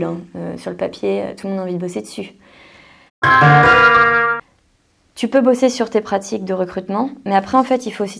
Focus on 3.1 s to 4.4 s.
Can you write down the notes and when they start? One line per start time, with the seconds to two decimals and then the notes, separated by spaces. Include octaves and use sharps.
3.24 C4 G6 G#6
3.41 D3 A#3
3.63 B4 F6
3.95 D6